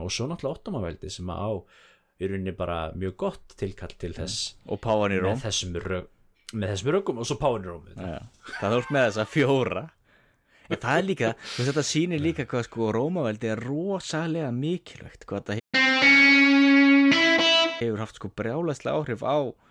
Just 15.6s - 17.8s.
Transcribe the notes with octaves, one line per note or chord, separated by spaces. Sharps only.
C4
C#4
E4
E4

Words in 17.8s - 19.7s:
hefur haft sko brjálæslega áhrif á